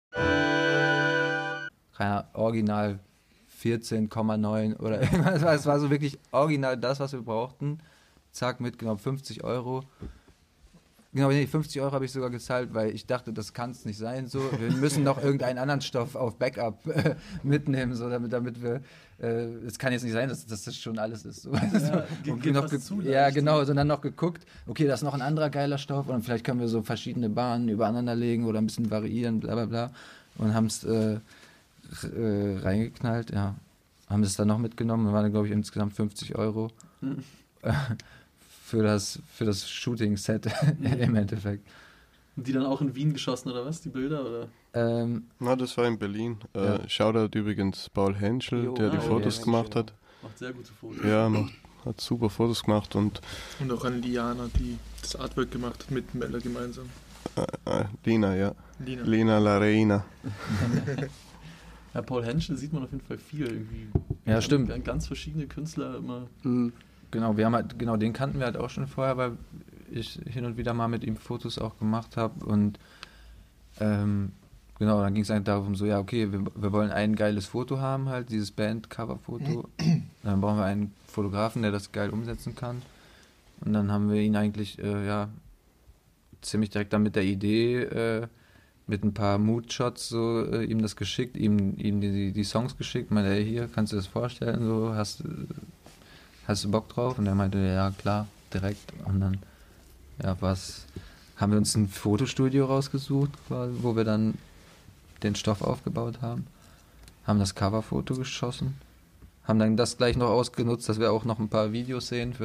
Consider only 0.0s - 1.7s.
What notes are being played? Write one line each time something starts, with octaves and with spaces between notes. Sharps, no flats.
D3 E4 B4 D5 G5 F#6 G6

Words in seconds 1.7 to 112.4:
Keine Original 14,9 oder irgendwas. Es war so wirklich original das, was wir brauchten. Zack, mitgenommen, 50 Euro. Genau, nee, 50 Euro habe ich sogar gezahlt, weil ich dachte, das kann es nicht sein. So, wir müssen noch irgendeinen anderen Stoff auf Backup äh, mitnehmen, so damit, damit wir. Äh, es äh, kann jetzt nicht sein, dass, dass das schon alles ist. So, ja, und noch zu, ja genau, sondern noch geguckt. Okay, da ist noch ein anderer geiler Stoff und vielleicht können wir so verschiedene Bahnen übereinander legen oder ein bisschen variieren, bla bla bla. Und haben es äh, äh, reingeknallt. Ja, haben es dann noch mitgenommen. Dann waren glaube ich insgesamt 50 Euro. Mhm. für das, für das Shooting-Set im Endeffekt. Die dann auch in Wien geschossen oder was, die Bilder? Oder? Ähm, Na, das war in Berlin. Äh, ja. Shoutout übrigens Paul Henschel, jo, der die ah, Fotos ja, gemacht hat. Macht sehr gute Fotos. Ja, macht, hat super Fotos gemacht und. Und auch an Liana, die das Artwork gemacht hat mit Mella gemeinsam. Äh, äh, Lina, ja. Lina. Lina La Reina. ja, Paul Henschel sieht man auf jeden Fall viel irgendwie. Ja, stimmt. Ganz verschiedene Künstler immer. Mhm. Genau, wir haben halt, genau, den kannten wir halt auch schon vorher, weil ich hin und wieder mal mit ihm Fotos auch gemacht habe und ähm, genau, dann ging es eigentlich darum, so, ja, okay, wir, wir wollen ein geiles Foto haben, halt, dieses Band-Cover-Foto. dann brauchen wir einen Fotografen, der das geil umsetzen kann. Und dann haben wir ihn eigentlich, äh, ja, ziemlich direkt dann mit der Idee, äh, mit ein paar Mood-Shots so äh, ihm das geschickt, ihm, ihm die, die Songs geschickt, meinte, hey, hier, kannst du das vorstellen, so, hast, hast du Bock drauf? Und er meinte, ja, klar, direkt. Und dann, ja, was, haben wir uns ein Fotostudio rausgesucht, wo wir dann den Stoff aufgebaut haben, haben das Coverfoto geschossen, haben dann das gleich noch ausgenutzt, dass wir auch noch ein paar Videos sehen für